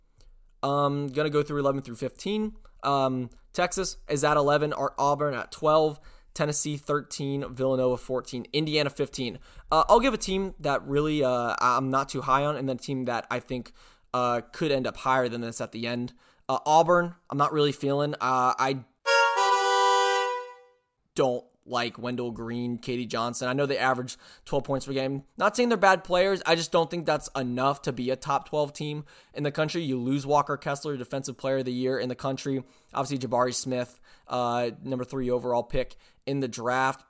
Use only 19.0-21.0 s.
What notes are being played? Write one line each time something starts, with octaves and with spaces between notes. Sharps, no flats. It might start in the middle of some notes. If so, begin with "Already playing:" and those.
A#4 C#5
G4 B4
G4 B4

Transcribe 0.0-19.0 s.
Um, gonna go through 11 through 15. Um, Texas is at 11, Art Auburn at 12, Tennessee 13, Villanova 14, Indiana 15. Uh, I'll give a team that really uh, I'm not too high on, and then a team that I think uh, could end up higher than this at the end. Uh, Auburn, I'm not really feeling. Uh, I